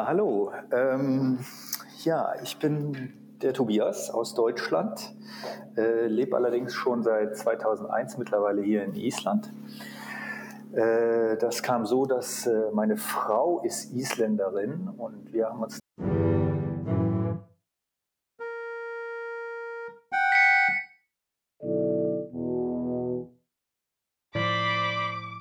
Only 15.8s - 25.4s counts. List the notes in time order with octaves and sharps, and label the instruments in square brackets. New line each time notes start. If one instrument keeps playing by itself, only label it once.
[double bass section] G1 E2 E3 G3
F#2 A2 E3
[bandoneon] A#4
F#5 G5
[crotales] B6 C#7
[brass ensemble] B1 D3 E4 A4 D5
E2 B2
[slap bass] A2 F3 [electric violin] C5 B5 [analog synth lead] D5 [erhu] D6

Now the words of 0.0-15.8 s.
hallo. Ähm, ja, ich bin der Tobias aus Deutschland, äh, lebe allerdings schon seit 2001 mittlerweile hier in Island. Äh, das kam so, dass äh, meine Frau ist Isländerin und wir haben uns